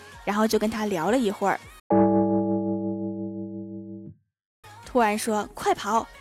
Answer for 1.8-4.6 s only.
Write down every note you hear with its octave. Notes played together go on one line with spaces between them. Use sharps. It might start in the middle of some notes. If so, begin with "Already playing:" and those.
G#2 G3 E4 A4 D5 G#5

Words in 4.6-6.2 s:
突然说：“快跑！